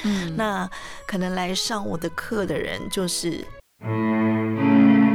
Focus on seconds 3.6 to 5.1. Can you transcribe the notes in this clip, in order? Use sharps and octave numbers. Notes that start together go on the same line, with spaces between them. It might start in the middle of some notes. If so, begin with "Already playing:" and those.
A2
C#3 A3 A#3